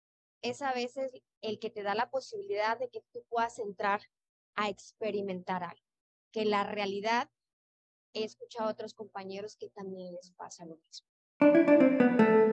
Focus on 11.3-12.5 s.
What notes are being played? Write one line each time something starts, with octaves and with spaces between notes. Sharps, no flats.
D4
E4
D4
C4
B3
A3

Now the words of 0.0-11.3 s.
es a veces el que te da la posibilidad de que tú puedas entrar a experimentar algo. Que la realidad, he escuchado a otros compañeros que también les pasa lo mismo,